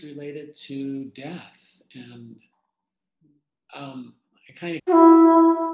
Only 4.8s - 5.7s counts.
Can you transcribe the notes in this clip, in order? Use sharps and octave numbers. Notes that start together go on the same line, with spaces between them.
F#4
E4